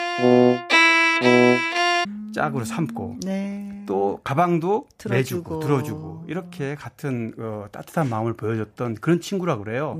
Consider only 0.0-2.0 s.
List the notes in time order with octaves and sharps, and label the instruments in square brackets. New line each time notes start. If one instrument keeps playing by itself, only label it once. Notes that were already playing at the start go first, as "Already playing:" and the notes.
Already playing: [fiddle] F4
[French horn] B2
[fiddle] E4
[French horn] B2 [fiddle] E4
[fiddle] F4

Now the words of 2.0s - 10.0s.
짝으로 삼고 네. 또 가방도 들어주고. 내주고 들어주고 이렇게 같은 어, 따뜻한 마음을 보여줬던 그런 친구라 그래요.